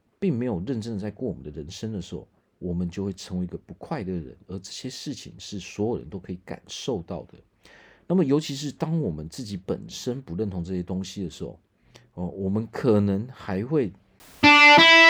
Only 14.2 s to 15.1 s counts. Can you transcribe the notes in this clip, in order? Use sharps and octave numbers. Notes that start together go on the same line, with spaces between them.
D4
E4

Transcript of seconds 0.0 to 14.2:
并没有认真的在过我们的人生的时候，我们就会成为一个不快乐的人，而这些事情是所有人都可以感受到的。那么，尤其是当我们自己本身不认同这些东西的时候，哦，我们可能还会